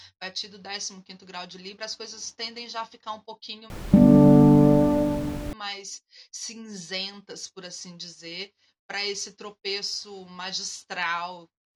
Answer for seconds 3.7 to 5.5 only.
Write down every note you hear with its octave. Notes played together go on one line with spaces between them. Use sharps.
D3 G3 B3 D4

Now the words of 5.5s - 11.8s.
mais cinzentas, por assim dizer, para esse tropeço magistral